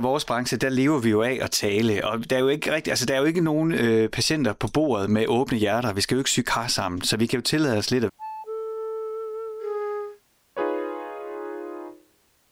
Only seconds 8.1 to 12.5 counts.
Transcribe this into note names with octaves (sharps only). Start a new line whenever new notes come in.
A5
A4
G#4
D#4 F4 G#4 B4 C#5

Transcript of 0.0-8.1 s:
vores branche, der lever vi jo af at tale. Og der er jo ikke, rigtig, altså, der er jo ikke nogen øh, patienter på bordet med åbne hjerter. Vi skal jo ikke syge kar sammen, så vi kan jo tillade os lidt af